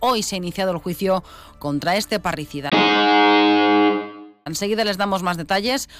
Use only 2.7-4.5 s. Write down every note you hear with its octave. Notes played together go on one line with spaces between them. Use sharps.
D#4 G#4